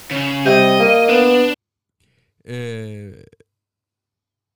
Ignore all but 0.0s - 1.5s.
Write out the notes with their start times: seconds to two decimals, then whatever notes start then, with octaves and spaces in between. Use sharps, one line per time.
0.11 C#3
0.46 C3 G3 D#5
0.80 A#3
1.09 B3 D4